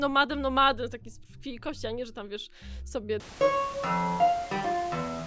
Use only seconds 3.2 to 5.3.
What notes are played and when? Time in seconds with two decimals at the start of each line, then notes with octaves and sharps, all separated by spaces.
3.41 C#5
3.83 F2
4.20 F5
4.51 G3
4.64 F4
4.92 E2